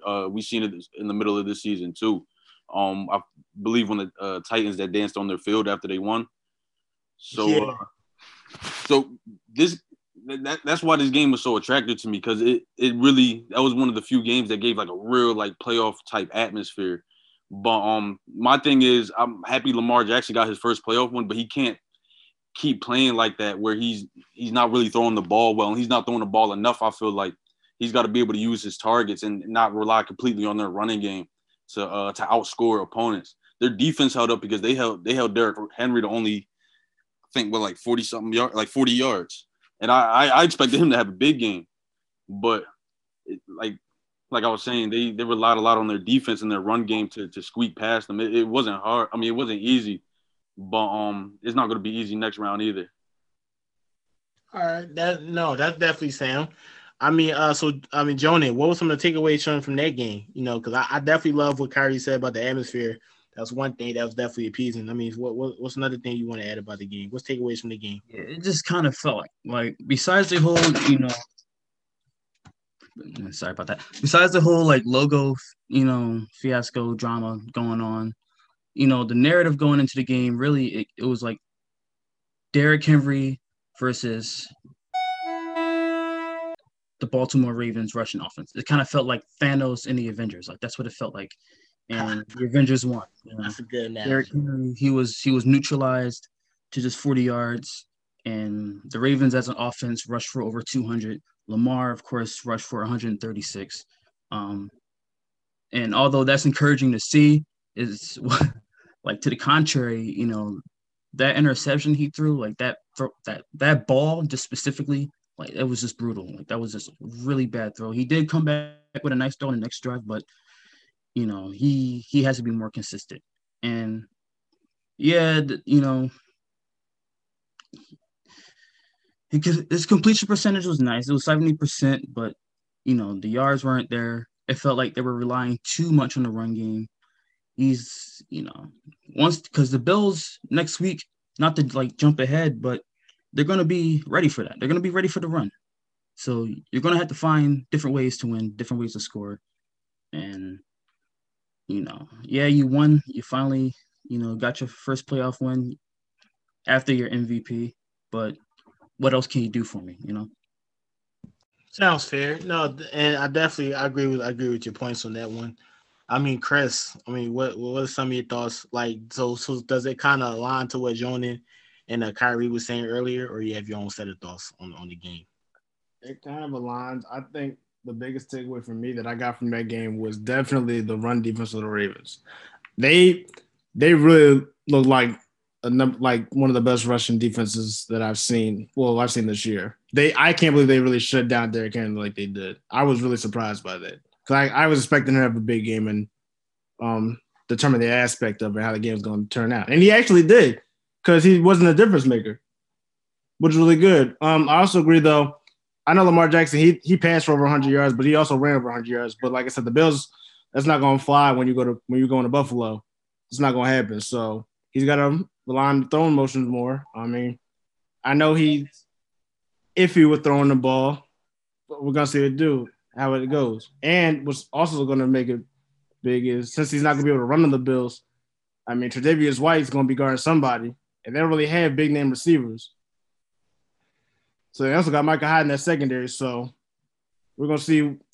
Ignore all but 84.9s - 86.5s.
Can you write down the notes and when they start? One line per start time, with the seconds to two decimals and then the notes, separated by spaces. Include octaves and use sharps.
84.94 F#5
85.25 E4
85.56 E4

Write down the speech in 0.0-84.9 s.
Uh, we seen it in the middle of this season too. Um, I believe when the uh, Titans that danced on their field after they won. So Yeah. uh, so this that, that's why this game was so attractive to me because it it really that was one of the few games that gave like a real like playoff type atmosphere. But um, my thing is, I'm happy Lamar Jackson got his first playoff one, but he can't keep playing like that where he's he's not really throwing the ball well, and he's not throwing the ball enough. I feel like he's got to be able to use his targets and not rely completely on their running game to uh to outscore opponents. Their defense held up because they held they held Derrick Henry to only I think what like 40 something yard like 40 yards. And I, I expected him to have a big game, but it, like like I was saying, they they relied a lot on their defense and their run game to to squeak past them. It, it wasn't hard. I mean, it wasn't easy, but um, it's not going to be easy next round either. All right, that no, that's definitely Sam. I mean, uh, so I mean, Jonah, what was some of the takeaways from that game? You know, because I, I definitely love what Kyrie said about the atmosphere. That's one thing that was definitely appeasing. I mean, what, what what's another thing you want to add about the game? What's takeaways from the game? It just kind of felt like, like besides the whole, you know, sorry about that. Besides the whole like logo, you know, fiasco drama going on, you know, the narrative going into the game really it, it was like Derrick Henry versus